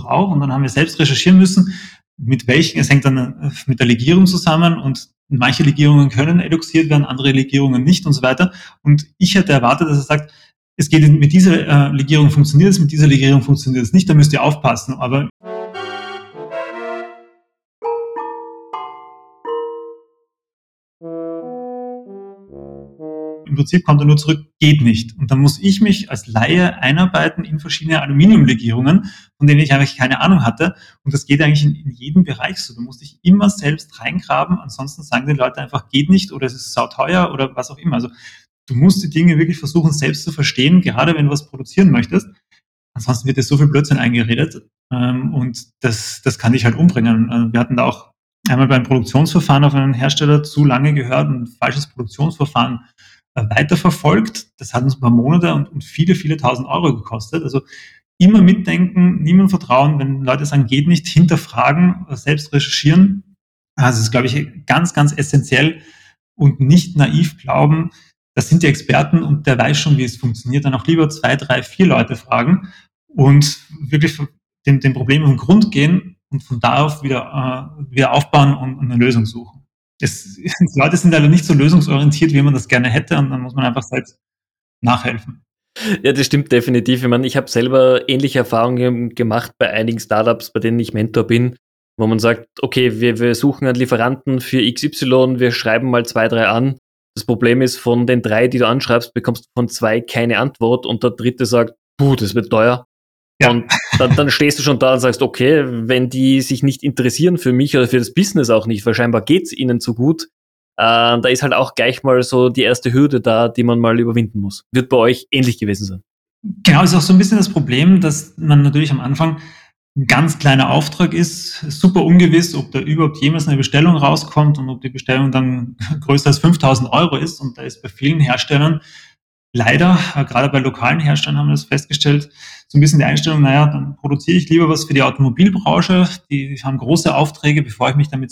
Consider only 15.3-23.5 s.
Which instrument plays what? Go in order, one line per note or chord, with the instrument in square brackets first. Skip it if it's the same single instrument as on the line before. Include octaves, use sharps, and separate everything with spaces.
[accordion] F#3 A3
G#2 F#4 G4 C#6 F6 G6
D3 E3 F3 A3
E4 A#4 C5 C#5 E5
A#3 F4 A#4 E5
[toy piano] G#4 A#4 G#5 A#5
E4 A5 D6
G4 F#5 A5 C6 D6
E4 A#4 C6
[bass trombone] E3
B3
G3
C#2
D#3